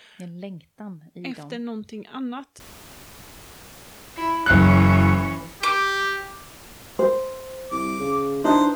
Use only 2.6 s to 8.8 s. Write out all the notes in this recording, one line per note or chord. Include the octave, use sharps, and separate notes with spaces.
E4
F#1 E3 C#4 F#6
G4 D6
C5
C2 D6
C#3
E3 D4 D#4 B4 C5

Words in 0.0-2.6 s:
En längtan i efter dem. någonting annat.